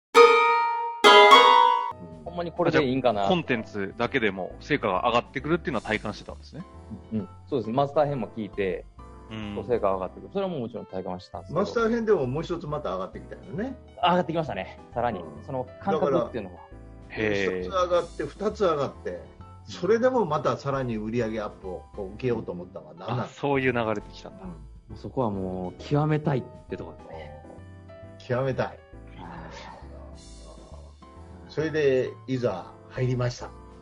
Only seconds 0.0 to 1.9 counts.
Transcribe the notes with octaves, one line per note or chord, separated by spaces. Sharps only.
A4 A#4 D#6
G#4 D#5 F5 B5
B4 A#5 C#6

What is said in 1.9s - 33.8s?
うん、ほんまにこれでいいんかな。コンテンツだけでも成果が上がってくるっていうのは体感してたんですね？うん、そうですね。マスター編も聞いて、うん、成果が上がってくる。それはももちろん体感したんですマスター編でももう一つまた上がってきたよね。上がってきましたね。さらに。その感覚っていうのは。1つ上がって、2つ上がって、それでもまたさらに売り上げアップを受けようと思ったのは何なのそういう流れてきたんだ、うん、そこはもう極めたいってとこでね極めたい。それでいざ入りました。